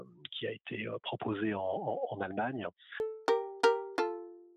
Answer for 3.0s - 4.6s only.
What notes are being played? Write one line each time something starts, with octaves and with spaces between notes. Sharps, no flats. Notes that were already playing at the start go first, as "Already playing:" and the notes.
Already playing: A4
G4 A#4
G4 A#4
F4 A4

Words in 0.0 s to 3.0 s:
qui a été proposé en Allemagne.